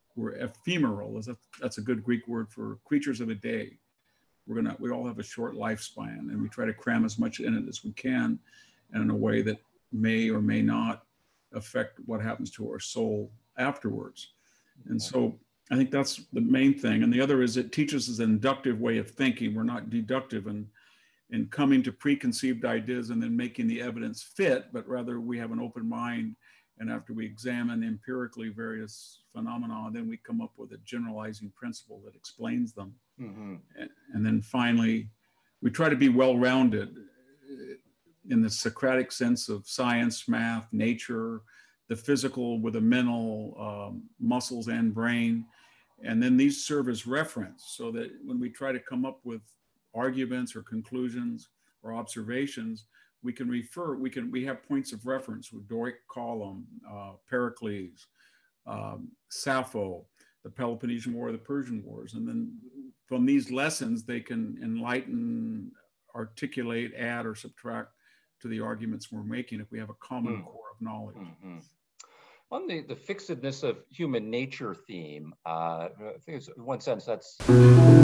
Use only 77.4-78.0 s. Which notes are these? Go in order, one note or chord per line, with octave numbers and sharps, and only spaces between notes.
B2
E3
D3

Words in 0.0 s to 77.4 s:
we're ephemeral. That's a good Greek word for creatures of a day. We're gonna we all have a short lifespan, and we try to cram as much in it as we can, and in a way that may or may not affect what happens to our soul afterwards. And so I think that's the main thing. And the other is it teaches us an inductive way of thinking. We're not deductive and in coming to preconceived ideas and then making the evidence fit, but rather we have an open mind. And after we examine empirically various phenomena, then we come up with a generalizing principle that explains them. Mm-hmm. And, and, then finally, we try to be well rounded in the Socratic sense of science, math, nature, the physical with the mental, um, muscles, and brain. And then these serve as reference so that when we try to come up with arguments or conclusions or observations, we can refer, we can, we have points of reference with Doric column, uh, Pericles, um, Sappho, the Peloponnesian War, the Persian Wars. And then from these lessons, they can enlighten, articulate, add, or subtract to the arguments we're making if we have a common mm. core of knowledge. Mm-hmm. On the, the fixedness of human nature theme, uh, I think in one sense that's